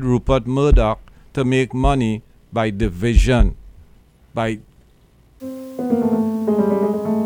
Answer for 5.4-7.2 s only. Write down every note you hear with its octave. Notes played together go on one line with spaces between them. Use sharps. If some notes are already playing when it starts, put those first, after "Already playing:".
Already playing: C4
B3
A#3
A3
A3
G#3
G3
G3
G#3
G#3
A3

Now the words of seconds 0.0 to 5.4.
Rupert Murdoch to make money by division, by